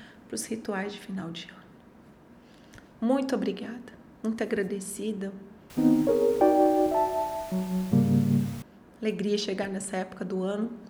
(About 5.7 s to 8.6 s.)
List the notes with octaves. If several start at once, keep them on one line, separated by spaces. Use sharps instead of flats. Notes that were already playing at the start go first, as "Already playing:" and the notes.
D#3 B3 C4 D#4
G#4 A#4 C#5
D#4 F#4 D5 G5
E5 A5
F#3
G#2 C#3 G3 A#3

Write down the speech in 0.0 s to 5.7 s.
para os rituais de final de ano. Muito obrigada muito agradecida.